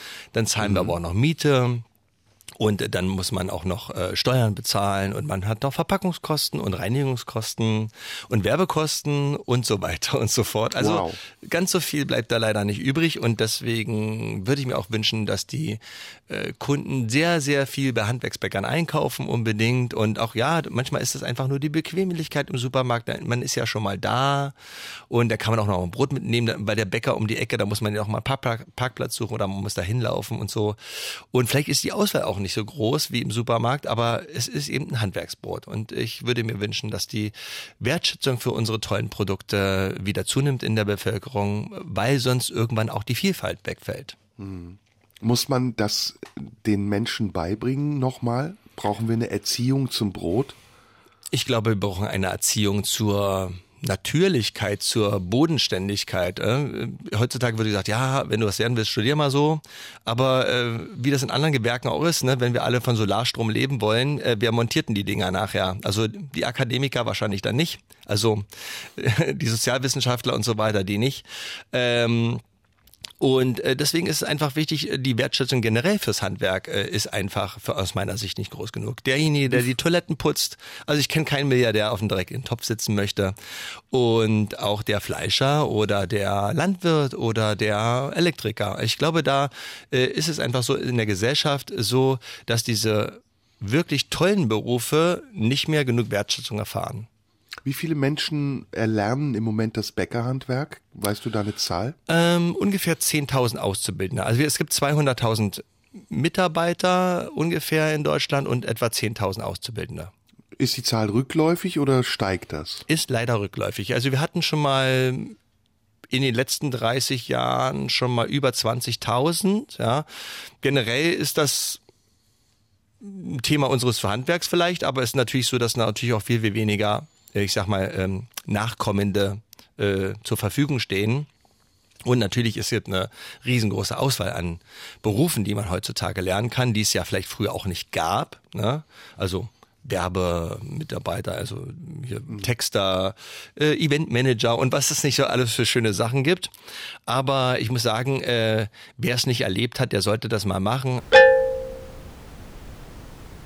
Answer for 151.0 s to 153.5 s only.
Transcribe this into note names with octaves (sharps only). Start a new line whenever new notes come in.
A#4 C5 G#5 A6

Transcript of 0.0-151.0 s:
Dann zahlen wir aber auch noch Miete. Und dann muss man auch noch äh, Steuern bezahlen und man hat noch Verpackungskosten und Reinigungskosten und Werbekosten und so weiter und so fort. Also wow. ganz so viel bleibt da leider nicht übrig und deswegen würde ich mir auch wünschen, dass die äh, Kunden sehr, sehr viel bei Handwerksbäckern einkaufen unbedingt und auch ja, manchmal ist es einfach nur die Bequemlichkeit im Supermarkt. Man ist ja schon mal da und da kann man auch noch ein Brot mitnehmen. Bei der Bäcker um die Ecke, da muss man ja auch mal Parkplatz suchen oder man muss da hinlaufen und so. Und vielleicht ist die Auswahl auch nicht so groß wie im Supermarkt, aber es ist eben ein Handwerksbrot. Und ich würde mir wünschen, dass die Wertschätzung für unsere tollen Produkte wieder zunimmt in der Bevölkerung, weil sonst irgendwann auch die Vielfalt wegfällt. Hm. Muss man das den Menschen beibringen nochmal? Brauchen wir eine Erziehung zum Brot? Ich glaube, wir brauchen eine Erziehung zur Natürlichkeit, zur Bodenständigkeit. Äh. Heutzutage wird gesagt, ja, wenn du was lernen willst, studier mal so. Aber äh, wie das in anderen Gewerken auch ist, ne, wenn wir alle von Solarstrom leben wollen, äh, wer montierten die Dinger nachher? Also die Akademiker wahrscheinlich dann nicht. Also die Sozialwissenschaftler und so weiter, die nicht. Ähm, und äh, deswegen ist es einfach wichtig, äh, die Wertschätzung generell fürs Handwerk äh, ist einfach für, aus meiner Sicht nicht groß genug. Derjenige, der die Toiletten putzt, also ich kenne keinen Milliardär auf dem Dreck in den Topf sitzen möchte. Und auch der Fleischer oder der Landwirt oder der Elektriker. Ich glaube, da äh, ist es einfach so in der Gesellschaft so, dass diese wirklich tollen Berufe nicht mehr genug Wertschätzung erfahren. Wie viele Menschen erlernen im Moment das Bäckerhandwerk? Weißt du da eine Zahl? Ähm, ungefähr 10.000 Auszubildende. Also es gibt 200.000 Mitarbeiter ungefähr in Deutschland und etwa 10.000 Auszubildende. Ist die Zahl rückläufig oder steigt das? Ist leider rückläufig. Also wir hatten schon mal in den letzten 30 Jahren schon mal über 20.000. Ja. Generell ist das Thema unseres Handwerks vielleicht, aber es ist natürlich so, dass natürlich auch viel, viel weniger ich sag mal, ähm, Nachkommende äh, zur Verfügung stehen. Und natürlich ist jetzt eine riesengroße Auswahl an Berufen, die man heutzutage lernen kann, die es ja vielleicht früher auch nicht gab. Ne? Also Werbemitarbeiter, also hier mhm. Texter, äh, Eventmanager und was es nicht so alles für schöne Sachen gibt. Aber ich muss sagen, äh, wer es nicht erlebt hat, der sollte das mal machen.